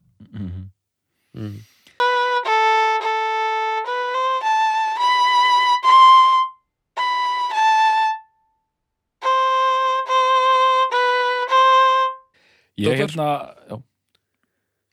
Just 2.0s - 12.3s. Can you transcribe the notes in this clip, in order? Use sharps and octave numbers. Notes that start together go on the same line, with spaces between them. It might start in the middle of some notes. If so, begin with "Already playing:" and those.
Already playing: B4
A4
A4
B4
C5
A5
B5
C6
B5
A5
C5
C5
B4
C5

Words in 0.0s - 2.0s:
mm.